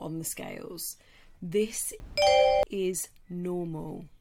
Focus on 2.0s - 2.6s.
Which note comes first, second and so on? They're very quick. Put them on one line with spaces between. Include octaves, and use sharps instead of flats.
D5 G5 C5